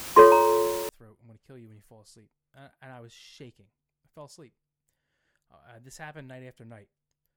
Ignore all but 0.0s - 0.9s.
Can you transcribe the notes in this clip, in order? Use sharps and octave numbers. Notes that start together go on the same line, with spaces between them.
F4 A4 C#5 C6
A#5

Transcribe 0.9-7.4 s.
throat. I'm gonna kill you when you fall asleep. Uh, and I was shaking. I fell asleep. Uh, this happened night after night,